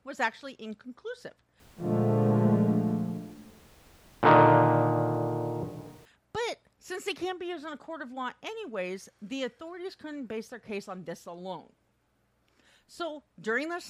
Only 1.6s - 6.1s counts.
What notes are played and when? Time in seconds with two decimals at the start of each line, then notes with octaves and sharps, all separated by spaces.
1.81 A#2 D3 F3 G#3 A3
4.23 A#2 D3 D#3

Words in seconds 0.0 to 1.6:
was actually inconclusive.